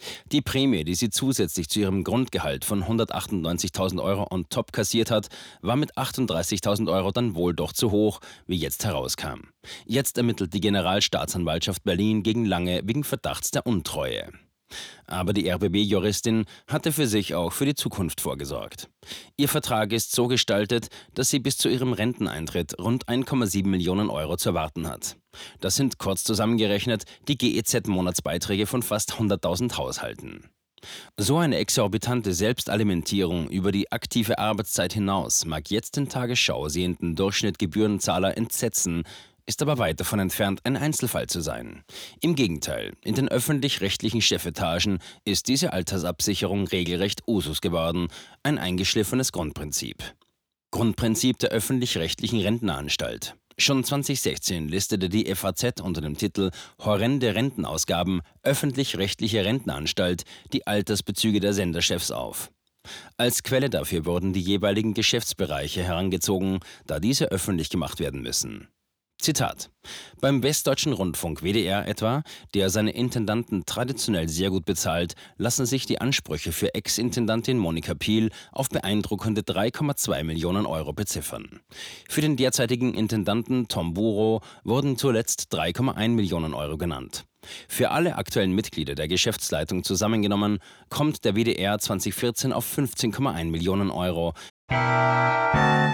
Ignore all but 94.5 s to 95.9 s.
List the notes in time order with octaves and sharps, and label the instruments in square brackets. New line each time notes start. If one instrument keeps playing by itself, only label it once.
[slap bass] B2 [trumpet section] D4 A#4 [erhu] E4 [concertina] E5 G5
[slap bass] D3 A3 [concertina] C4 F#4 D#5 [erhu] A5